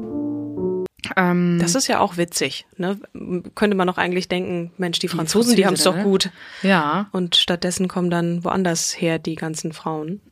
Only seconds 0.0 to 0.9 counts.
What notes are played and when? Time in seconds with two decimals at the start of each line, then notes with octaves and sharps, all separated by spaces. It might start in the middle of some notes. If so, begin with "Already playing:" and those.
Already playing: A#2 A3
0.10 D4
0.57 F#3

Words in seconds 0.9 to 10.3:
Ähm, Das ist ja auch witzig. Ne? Könnte man doch eigentlich denken, Mensch, die Franzosen, die haben es doch Französinnen, gut. ja, Und stattdessen kommen dann woanders her die ganzen Frauen.